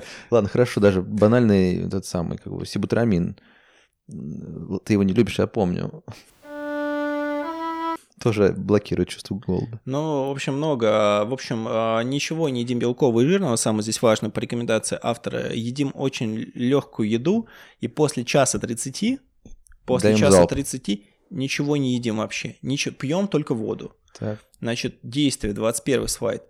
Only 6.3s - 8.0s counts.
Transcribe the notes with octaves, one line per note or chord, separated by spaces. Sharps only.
D4
E4